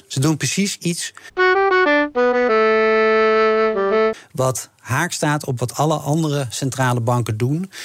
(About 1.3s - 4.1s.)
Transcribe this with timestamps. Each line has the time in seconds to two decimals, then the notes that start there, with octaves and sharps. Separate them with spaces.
1.39 F#4
1.55 G4
1.70 F#4
1.86 D4
2.17 B3
2.33 B3
2.49 A3
3.75 G3
3.91 A3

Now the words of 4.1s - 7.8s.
wat haak staat op wat alle andere centrale banken doen.